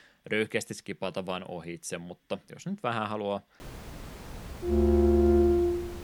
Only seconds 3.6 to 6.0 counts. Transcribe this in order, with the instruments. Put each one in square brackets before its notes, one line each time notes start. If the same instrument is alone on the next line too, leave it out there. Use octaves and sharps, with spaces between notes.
[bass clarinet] D2 [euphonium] F4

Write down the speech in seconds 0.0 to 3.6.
röyhkeästi skipata vaan ohitse, mutta jos nyt vähän haluaa